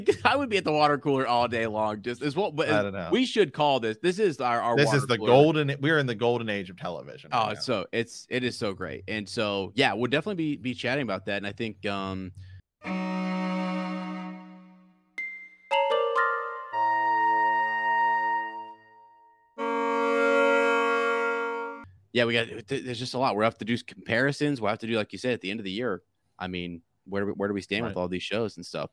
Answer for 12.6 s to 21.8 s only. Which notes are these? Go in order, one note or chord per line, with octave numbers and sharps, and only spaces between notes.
F#3 D#4
C7
C#5 A5 A#5 C7 F7 F#7
A#4 C5 D5 D6 F#7
C6 D6 D#6 F6 A6 A#6
A2 A#5
A#3 C#4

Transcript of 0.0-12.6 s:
I, would be at the water cooler all day long. Just as well, but I don't know. we should call this. This is our, our this is the cooler. golden. We're in the golden age of television. Oh, right it's now. so it's it is so great, and so yeah, we'll definitely be be chatting about that. And I think, um,